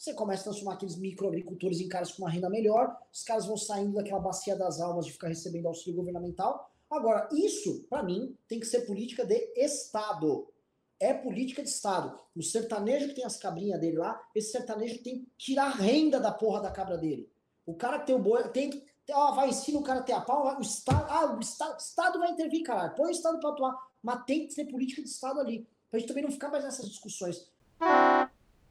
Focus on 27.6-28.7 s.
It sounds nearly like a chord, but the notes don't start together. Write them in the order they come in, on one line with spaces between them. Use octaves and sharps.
E4 F#4 D4 C4